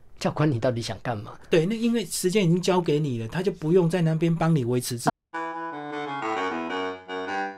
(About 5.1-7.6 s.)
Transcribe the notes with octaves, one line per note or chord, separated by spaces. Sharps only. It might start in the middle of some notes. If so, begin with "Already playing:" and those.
E3
E3
D3
D3
C#3
A2
F#2
E2
F#2
F#2
G2